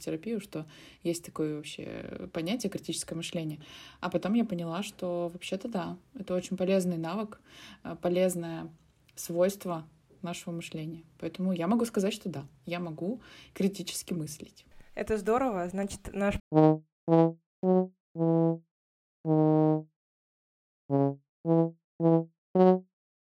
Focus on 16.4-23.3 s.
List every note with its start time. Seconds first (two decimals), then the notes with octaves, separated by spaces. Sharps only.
16.53 D#3
17.08 E3
17.63 F#3
18.17 E3
19.26 D#3
20.90 C#3
21.46 E3
22.00 E3
22.55 F#3